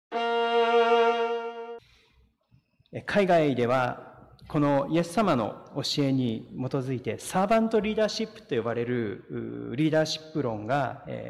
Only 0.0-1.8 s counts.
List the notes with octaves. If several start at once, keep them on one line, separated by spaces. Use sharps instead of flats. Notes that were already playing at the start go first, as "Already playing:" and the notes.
A#3 A#4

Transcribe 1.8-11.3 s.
海外では、このイエス様の教えに基づいて、サーバントリーダーシップと呼ばれるリーダーシップ論が